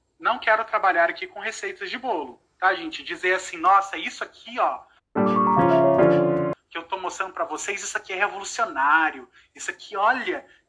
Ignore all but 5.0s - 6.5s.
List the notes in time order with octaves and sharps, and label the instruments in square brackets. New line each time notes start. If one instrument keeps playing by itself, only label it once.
[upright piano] A#2 G3 D4 A4
[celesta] D6
C#6
A#5
[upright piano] C#3 F3 C#4 F4 [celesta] F5
[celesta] E5
C#5
[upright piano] D3 F3 C#4 F4 [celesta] D5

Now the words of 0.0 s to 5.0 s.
não quero trabalhar aqui com receitas de bolo, tá, gente? Dizer assim, nossa, isso aqui, ó,